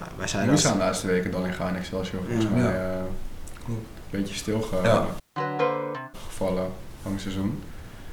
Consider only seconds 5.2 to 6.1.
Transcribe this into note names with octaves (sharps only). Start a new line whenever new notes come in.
D3 F#3 B4
D3 A#3 B4 C5
C3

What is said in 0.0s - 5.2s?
wij zijn Nu staan de laatste weken Dallinga en Excelsior volgens Ja. mij Ja. eh, Klopt. Een beetje stilgevallen Ja.